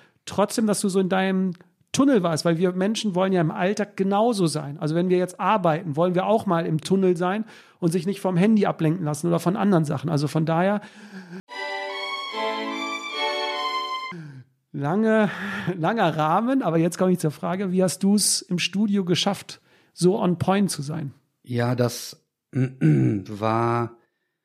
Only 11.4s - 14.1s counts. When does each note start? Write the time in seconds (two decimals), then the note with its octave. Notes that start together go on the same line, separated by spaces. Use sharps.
11.50 D4 G4 B5
11.90 C#6
12.31 A3 C#4 E4 A4 C6
12.72 D6
13.13 D4 F#4 A4 C#6
13.54 C6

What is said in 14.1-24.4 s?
lange, langer Rahmen, aber jetzt komme ich zur Frage, wie hast du es im Studio geschafft, so on point zu sein? Ja, das war